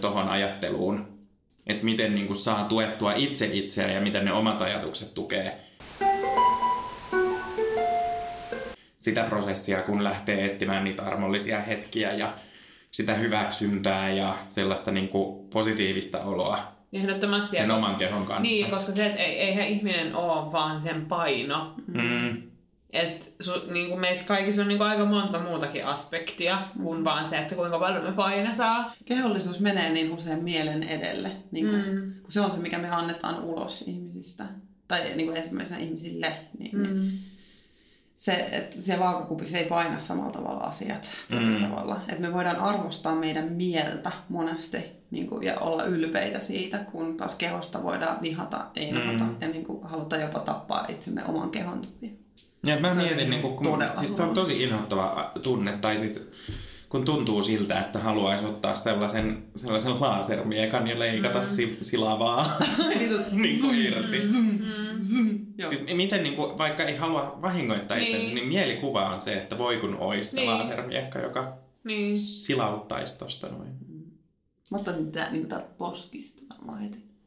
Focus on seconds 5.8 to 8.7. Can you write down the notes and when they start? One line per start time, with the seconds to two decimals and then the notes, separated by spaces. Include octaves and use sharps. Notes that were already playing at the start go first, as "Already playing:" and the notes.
6.01 G4
6.23 C5
6.37 B5
6.62 B5
7.12 F#4
7.31 A5
7.57 A4
7.77 F5
8.52 C5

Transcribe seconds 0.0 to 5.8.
tohon ajatteluun, että miten niin kuin saa tuettua itse itseä ja miten ne omat ajatukset tukee